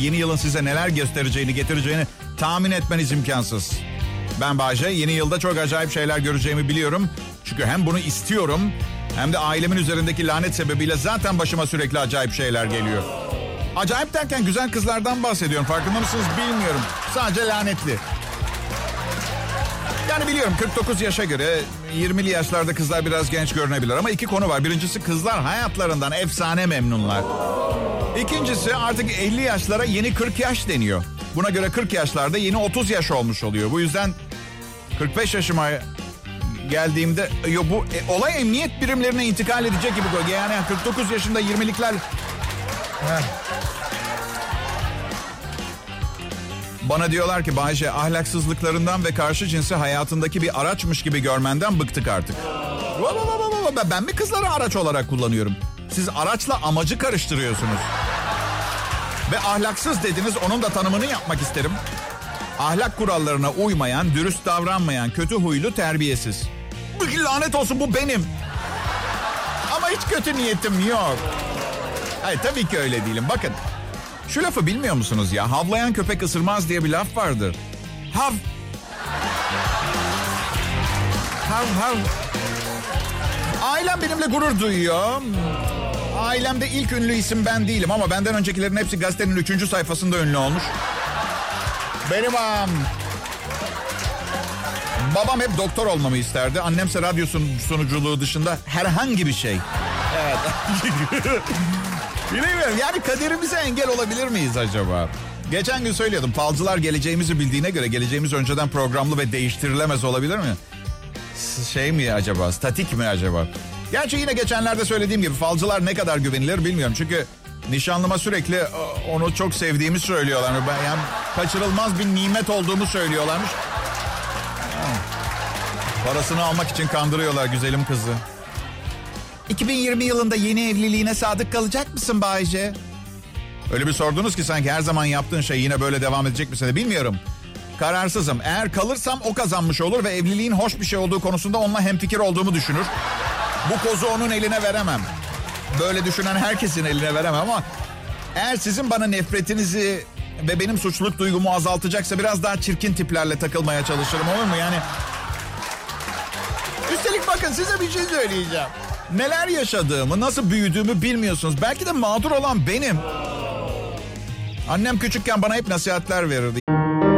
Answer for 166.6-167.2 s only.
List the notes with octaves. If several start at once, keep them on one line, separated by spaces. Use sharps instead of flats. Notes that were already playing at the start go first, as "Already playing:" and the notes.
D#3
G3